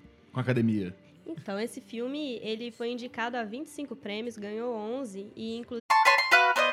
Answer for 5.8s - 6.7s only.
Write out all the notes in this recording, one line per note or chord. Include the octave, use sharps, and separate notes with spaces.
A5 C6 C#6
B4 C#5 A5 C6
C6
F#4 B4 F5 F#6
B3 C5 D5 D#5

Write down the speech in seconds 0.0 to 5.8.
com a academia? Então, esse filme, ele foi indicado a 25 prêmios, ganhou 11, e,